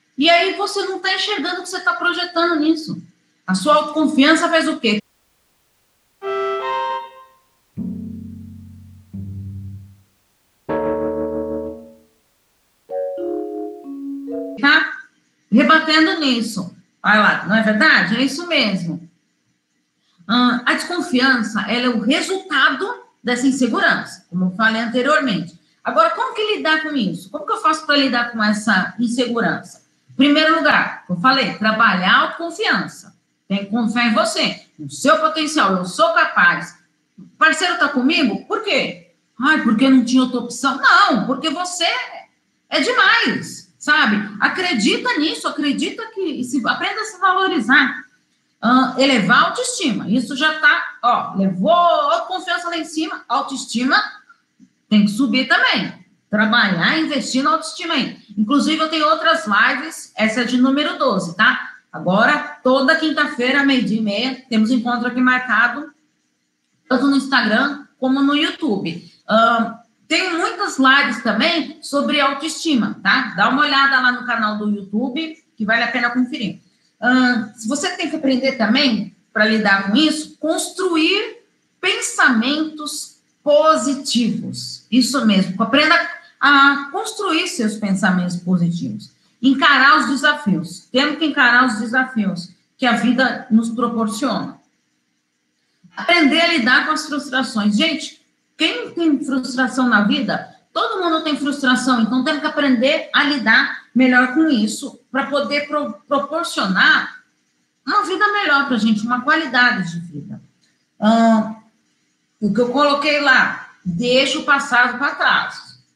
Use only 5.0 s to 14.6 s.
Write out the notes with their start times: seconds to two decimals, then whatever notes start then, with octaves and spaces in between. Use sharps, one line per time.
6.23 G4 E5
6.61 C5 A#5
7.77 F#1 F#3 A3 B3
9.14 F1 G2
10.69 D#2 A#3 D#4 A4 C#5
12.89 A#4 C#5 F#5
13.18 D#4 F4 G#4 F5
13.84 C#4
14.27 A#4 B4 E5